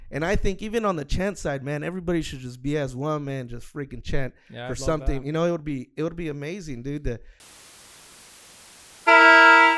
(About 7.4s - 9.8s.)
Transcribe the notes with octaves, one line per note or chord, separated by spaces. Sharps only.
E4 A#4 F6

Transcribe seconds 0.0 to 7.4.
and I think even on the chant side, man, everybody should just be as one man, just freaking chant yeah, for something. that. You know, it would be it would be amazing, dude, to